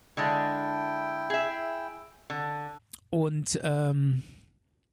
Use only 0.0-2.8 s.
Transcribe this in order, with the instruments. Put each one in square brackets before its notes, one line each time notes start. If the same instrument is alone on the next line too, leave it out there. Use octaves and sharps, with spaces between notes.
[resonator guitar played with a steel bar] D3 G#3 D4 [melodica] E4 G5
[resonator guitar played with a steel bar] G#4 E5
D3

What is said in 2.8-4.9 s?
und ähm,